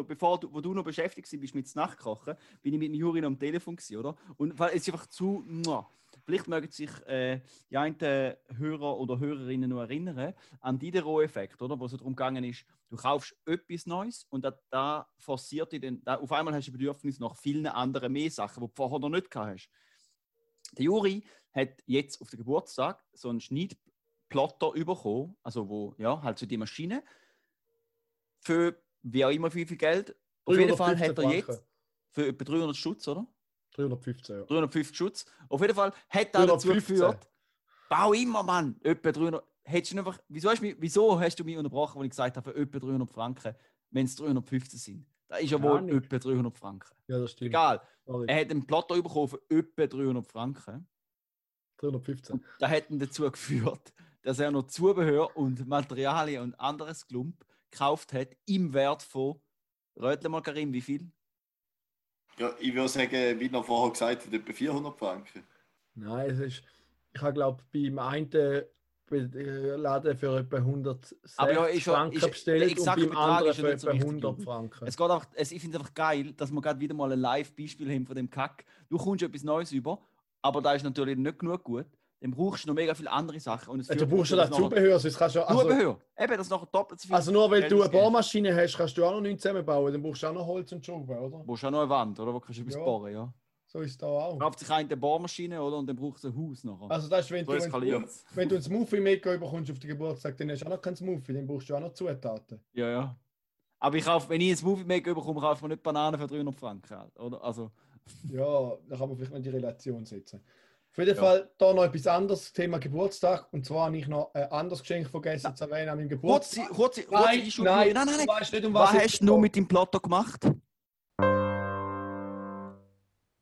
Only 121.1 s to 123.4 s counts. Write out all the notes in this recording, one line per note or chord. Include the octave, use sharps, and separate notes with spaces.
G2 C5